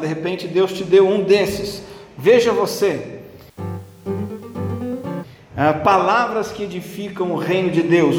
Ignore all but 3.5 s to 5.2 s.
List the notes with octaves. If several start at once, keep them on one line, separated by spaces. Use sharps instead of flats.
G2 D3 F3
G2 D3 F3 G3
G#3
A3
A#3
G2 D3 F3 B3
A#3
B3
C4
D3 F3 C#4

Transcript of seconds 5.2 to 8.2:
ah, palavras que edificam o reino de Deus.